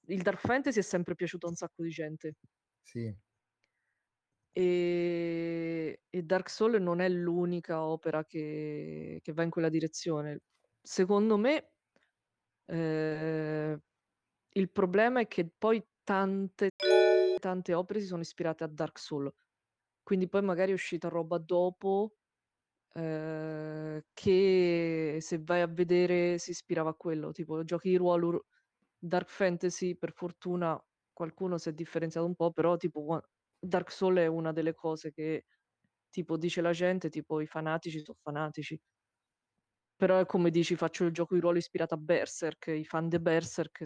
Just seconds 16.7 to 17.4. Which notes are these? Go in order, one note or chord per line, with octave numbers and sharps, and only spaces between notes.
F#4 A4 D5 D#5 G#5